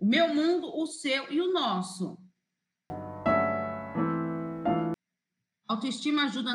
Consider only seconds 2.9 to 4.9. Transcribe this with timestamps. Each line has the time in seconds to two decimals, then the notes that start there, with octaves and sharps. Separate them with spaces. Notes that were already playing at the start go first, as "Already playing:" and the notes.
Already playing: G2 D3 F#3 B3 D#4
3.26 G2 D3 F#3 A3 C#4 E5
3.95 E3 A3 C4
4.64 E3 A3 D4 F4 F5